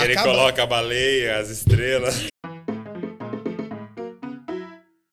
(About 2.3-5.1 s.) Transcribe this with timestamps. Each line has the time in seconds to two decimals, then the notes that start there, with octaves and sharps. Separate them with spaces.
2.44 E3
2.68 A2 A3
2.86 G#3
2.95 F3
3.03 A3
3.20 A#2 G#3
3.33 A3
3.46 F3 A3
3.59 A3
3.71 A2 G#3
3.97 F#3 A#3
4.22 C#3 B3
4.48 F#3 E4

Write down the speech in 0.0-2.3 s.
ele acaba- coloca a baleia, as estrelas.